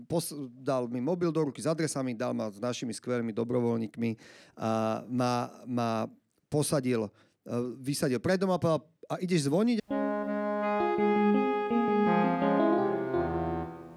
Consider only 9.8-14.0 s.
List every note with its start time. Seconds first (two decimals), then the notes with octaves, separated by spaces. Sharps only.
9.90 G#3 C#4
10.26 G#3
10.62 G#4
10.80 F4
10.98 G#3 G#4
11.16 G#3
11.34 C4 G#4
11.70 A#3 G#4
11.88 G#3
12.06 F3 G#3
12.24 C4
12.42 G#3 C#4
12.60 E4
12.73 F4
12.78 C3 G4
13.14 E2 F4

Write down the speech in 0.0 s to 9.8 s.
pos- dal mi mobil do ruky s adresami, dal ma s našimi skvelými dobrovoľníkmi a ma, ma posadil, vysadil pred doma, povedal, a ideš zvoniť